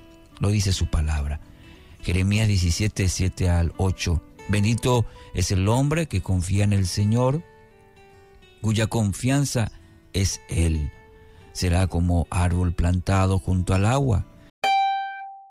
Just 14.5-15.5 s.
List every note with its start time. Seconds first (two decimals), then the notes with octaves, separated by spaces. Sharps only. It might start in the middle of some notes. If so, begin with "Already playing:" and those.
14.64 G5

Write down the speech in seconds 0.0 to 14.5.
Lo dice su palabra. Jeremías 17, 7 al 8. Bendito es el hombre que confía en el Señor, cuya confianza es Él. Será como árbol plantado junto al agua,